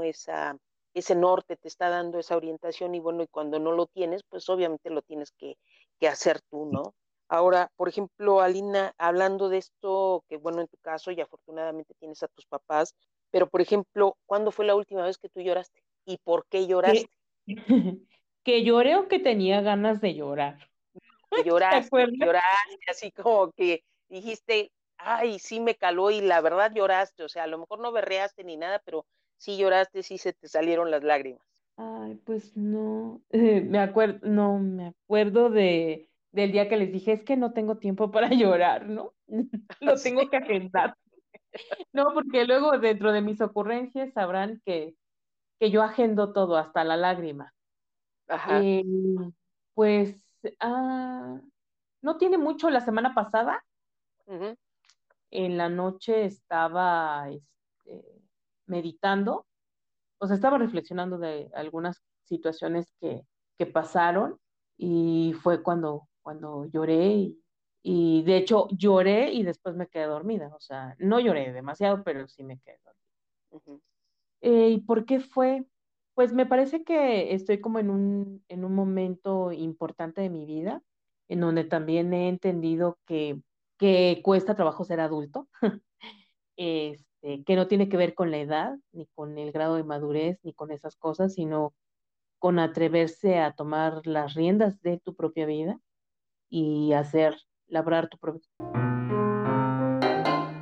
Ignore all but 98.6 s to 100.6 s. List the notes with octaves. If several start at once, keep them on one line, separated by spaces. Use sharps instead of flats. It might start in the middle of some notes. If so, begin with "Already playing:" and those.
Already playing: B1 D#4 F4
B2
G#3
C3
C4
D#4 G4
D#3
D4 F4